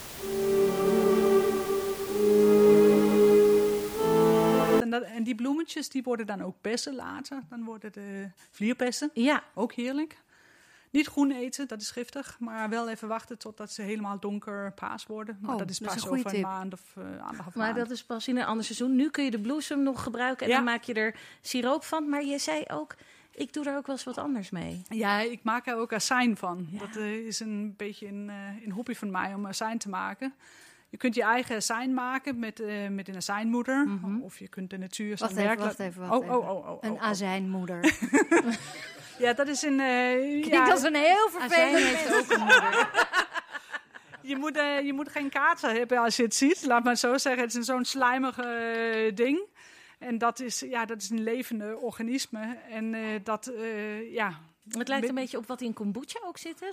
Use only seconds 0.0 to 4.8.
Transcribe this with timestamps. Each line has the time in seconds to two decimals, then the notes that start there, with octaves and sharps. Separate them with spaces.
0.20 D3 F#3 A3 G4
2.08 D#3 G#3 C#4 G#4
3.96 E3 A3 C4 A4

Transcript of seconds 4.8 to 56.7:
En, dat, en die bloemetjes, die worden dan ook bessen later. Dan worden de vlierbessen, Ja, ook heerlijk. Niet groen eten, dat is giftig. Maar wel even wachten totdat ze helemaal donker paas worden. Maar Oh, dat is dat is pas een over een maand of uh, anderhalf maar maand. dat is pas in een ander seizoen. Nu kun je de bloesem nog gebruiken en Ja. dan maak je er siroop van. Maar je zei ook, ik doe er ook wel eens wat anders mee. Ja, ik maak er ook azijn van. Dat eh, is een beetje een, eh, een hobby van mij om azijn te maken. Je kunt je eigen azijn maken met, eh, met een azijnmoeder. Of je kunt de natuur Wacht even, wacht even, wacht oh, oh, even. oh, oh, Een oh, oh. azijnmoeder. Ja, dat is een... eh, Klinkt ja, als een heel vervelend heeft ook een moeder. je, moet, eh, je moet geen kaarten hebben als je het ziet. Laat maar zo zeggen. Het is een zo'n slijmig eh, ding. En dat is, ja, dat is een levende organisme. En eh, dat, eh, ja... Het lijkt een beetje op wat in kombucha ook zit, hè?